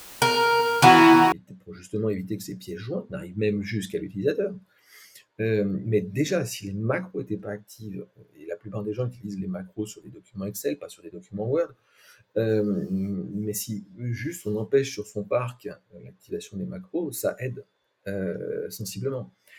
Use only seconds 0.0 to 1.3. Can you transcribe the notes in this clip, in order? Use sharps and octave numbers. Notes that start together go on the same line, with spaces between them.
A#4
E3 B3 E4 F#4 A#5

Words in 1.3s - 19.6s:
pour, justement éviter que ces pièces jointes n'arrivent même jusqu'à l'utilisateur. Euh, mais déjà, si les macros n'étaient pas actives, et la plupart des gens utilisent les macros sur des documents Excel, pas sur des documents Word, euh, mais si juste on empêche sur son parc l'activation des macros, ça aide euh, sensiblement.